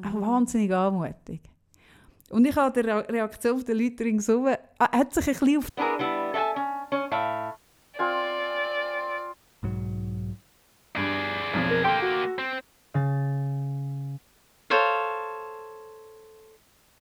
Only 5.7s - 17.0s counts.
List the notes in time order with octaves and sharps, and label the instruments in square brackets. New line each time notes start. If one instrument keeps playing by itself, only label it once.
[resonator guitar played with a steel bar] B3 D4 E4 G#4 A#4
G3 B3 E4
A4 E5 F#5 G#5 A5
C#4
C#4
A2 E5 F5
[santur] C4 F4 G#5 [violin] D5
[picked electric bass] B1 G#2 F#3
[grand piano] G2 [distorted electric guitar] G#4 D5
[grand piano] B1 F2 F3
[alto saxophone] A#4
[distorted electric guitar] A#3 G4 [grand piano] A4 C6 [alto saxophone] G5
[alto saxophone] F#4
[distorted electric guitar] C4
[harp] C#3 A6
[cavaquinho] A4 C5 C#5 F5